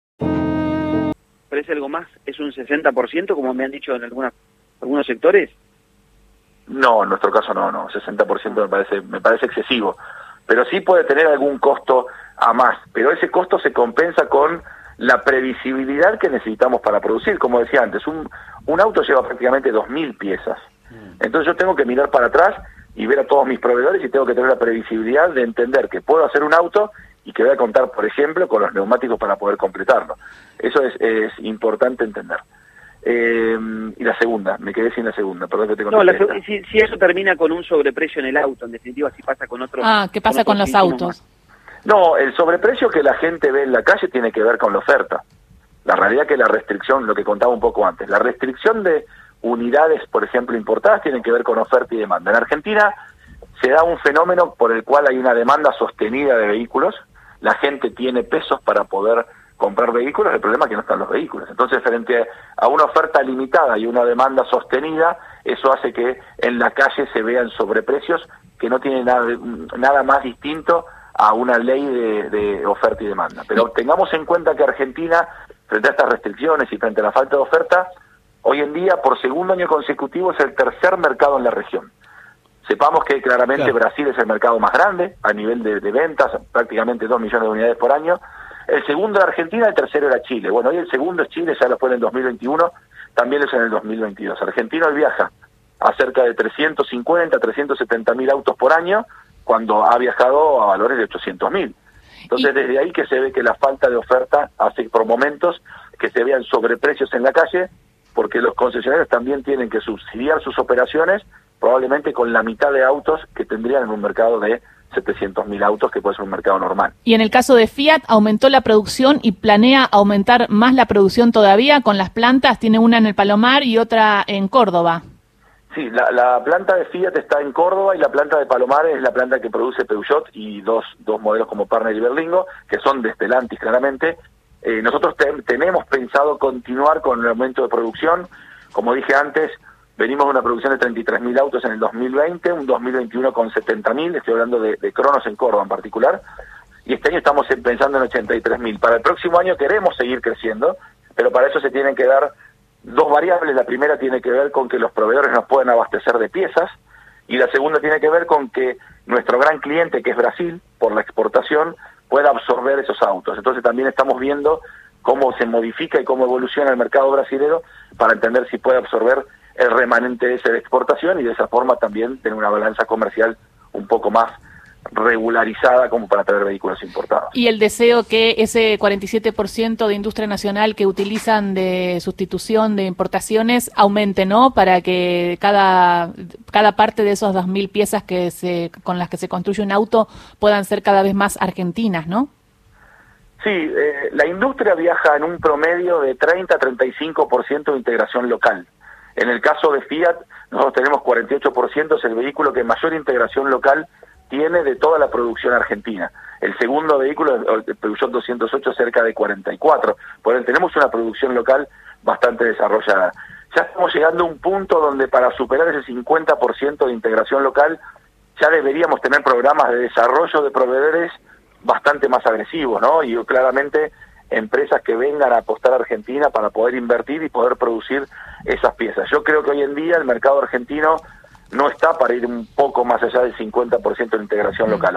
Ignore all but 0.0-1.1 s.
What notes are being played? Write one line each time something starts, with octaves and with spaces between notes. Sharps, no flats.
G1 F2 C3 D#3 A3 D#4
C3 D#3 A3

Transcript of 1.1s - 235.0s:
parece algo más? ¿Es un 60% como me han dicho en algunas, algunos sectores? No, en nuestro caso no, no, 60% me parece, me parece excesivo. Pero sí puede tener algún costo a más, pero ese costo se compensa con la previsibilidad que necesitamos para producir. Como decía antes, un, un auto lleva prácticamente 2.000 piezas. Mm. Entonces yo tengo que mirar para atrás y ver a todos mis proveedores y tengo que tener la previsibilidad de entender que puedo hacer un auto y que voy a contar, por ejemplo, con los neumáticos para poder completarlo. Eso es, es importante entender. Eh, y la segunda, me quedé sin la segunda, perdón que te No, si, si, eso termina con un sobreprecio en el auto, en definitiva, si pasa con otros... Ah, ¿qué pasa con, los autos? No, el sobreprecio que la gente ve en la calle tiene que ver con la oferta. La realidad que la restricción, lo que contaba un poco antes, la restricción de unidades, por ejemplo, importadas, tiene que ver con oferta y demanda. En Argentina se da un fenómeno por el cual hay una demanda sostenida de vehículos, la gente tiene pesos para poder comprar vehículos, el problema es que no están los vehículos. Entonces, frente a una oferta limitada y una demanda sostenida, eso hace que en la calle se vean sobreprecios que no tienen nada, nada más distinto a una ley de, oferta y demanda. Pero tengamos en cuenta que Argentina, frente a estas restricciones y frente a la falta de oferta, hoy en día, por segundo año consecutivo, es el tercer mercado en la región. Sepamos que claramente Brasil es el mercado más grande a nivel de, ventas, prácticamente 2 millones de unidades por año. El segundo era Argentina, el tercero era Chile. Bueno, hoy el segundo es Chile, ya lo fue en el 2021, también es en el 2022. Argentina hoy viaja a cerca de 350, 370 mil autos por año, cuando ha viajado a valores de 800 mil. Entonces, desde ahí que se ve que la falta de oferta hace por momentos que se vean sobreprecios en la calle, porque los concesionarios también tienen que subsidiar sus operaciones probablemente con la mitad de autos que tendrían en un mercado de 700.000 autos, que puede ser un mercado normal. Y en el caso de Fiat, aumentó la producción y planea aumentar más la producción todavía con las plantas. Tiene una en el Palomar y otra en Córdoba. Sí, la, planta de Fiat está en Córdoba y la planta de Palomar es la planta que produce Peugeot y dos, dos modelos como Partner y Berlingo, que son de Stellantis claramente. Eh, nosotros tenemos pensado continuar con el aumento de producción. Como dije antes, Venimos de una producción de 33.000 autos en el 2020, un 2021 con 70.000, estoy hablando de, Cronos en Córdoba en particular, y este año estamos pensando en 83.000. Para el próximo año queremos seguir creciendo, pero para eso se tienen que dar dos variables. La primera tiene que ver con que los proveedores nos pueden abastecer de piezas, y la segunda tiene que ver con que nuestro gran cliente, que es Brasil, por la exportación, pueda absorber esos autos. Entonces también estamos viendo cómo se modifica y cómo evoluciona el mercado brasilero para entender si puede absorber el remanente ese de exportación y de esa forma también tener una balanza comercial un poco más regularizada como para traer vehículos importados. Y el deseo que ese 47% de industria nacional que utilizan de sustitución de importaciones aumente, ¿no? Para que cada, cada parte de esas 2.000 piezas que se, con las que se construye un auto puedan ser cada vez más argentinas, ¿no? Sí, eh, la industria viaja en un promedio de 30 a 35% de integración local. En el caso de Fiat, nosotros tenemos 48%, es el vehículo que mayor integración local tiene de toda la producción argentina. El segundo vehículo, el Peugeot 208, cerca de 44. Por eso tenemos una producción local bastante desarrollada. Ya estamos llegando a un punto donde para superar ese 50% de integración local, ya deberíamos tener programas de desarrollo de proveedores bastante más agresivos, ¿no? Y claramente empresas que vengan a apostar a Argentina para poder invertir y poder producir esas piezas. Yo creo que hoy en día el mercado argentino no está para ir un poco más allá del 50% de integración local.